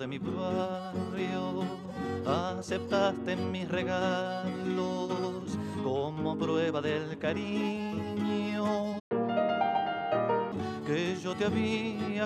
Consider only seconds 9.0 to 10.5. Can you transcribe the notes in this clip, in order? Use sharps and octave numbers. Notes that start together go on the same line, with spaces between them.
A#2 G3 A#3
F5
D#5
F5
G5
G5
F5
A#2 G3 D#5
A#4